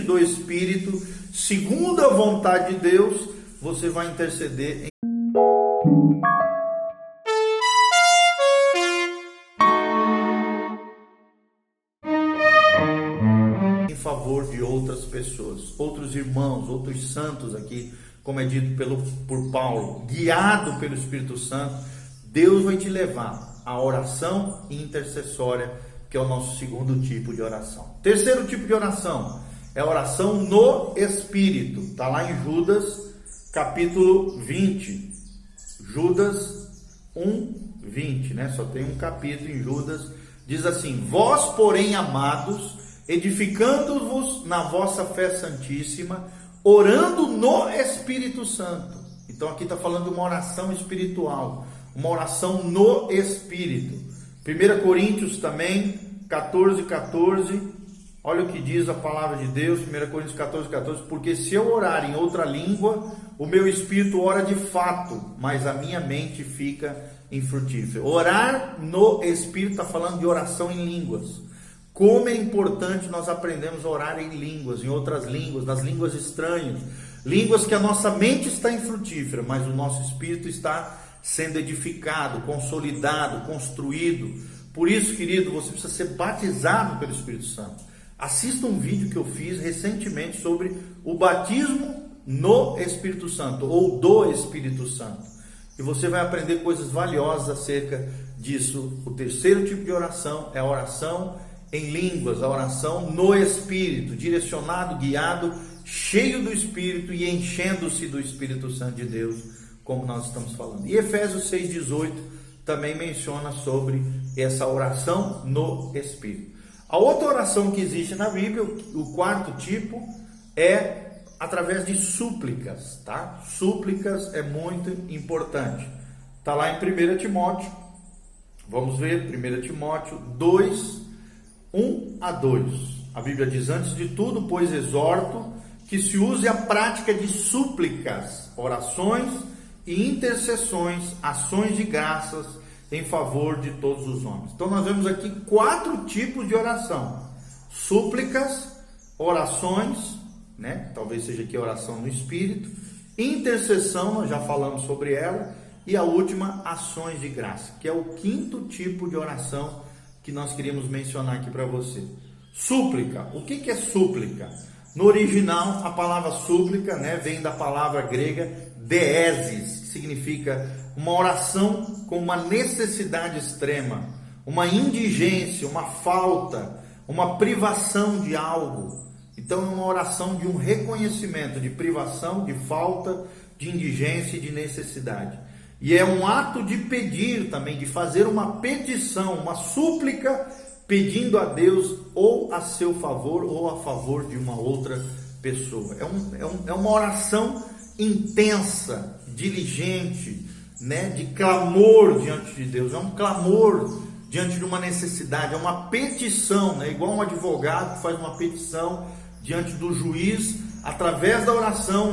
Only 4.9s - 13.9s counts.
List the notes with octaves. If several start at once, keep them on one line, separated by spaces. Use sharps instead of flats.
A#3
G#4 B4 E5 F#5 G#5
D#3 E3 F#3 G#3 C#4 D4
F5 C#6 D6 G#6
E5
A4
B5
F5
C#5
F4
A3 D#4 F#4 A4 C#6
D#4
D#5
D#3
A2
G3